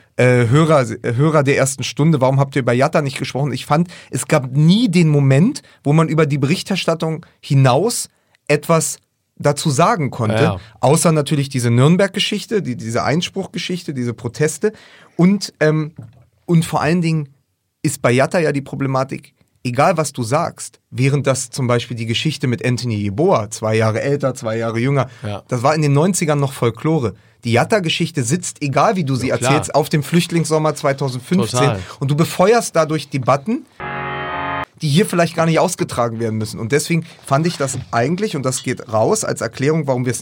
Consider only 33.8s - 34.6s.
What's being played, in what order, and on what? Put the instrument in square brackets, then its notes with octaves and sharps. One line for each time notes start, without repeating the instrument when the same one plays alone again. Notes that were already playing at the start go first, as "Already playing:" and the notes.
Already playing: [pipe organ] D#2 C#3 F#3
D#5
F2 C#3 F3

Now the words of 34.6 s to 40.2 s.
die hier vielleicht gar nicht ausgetragen werden müssen. Und deswegen fand ich das eigentlich, und das geht raus als Erklärung, warum wir es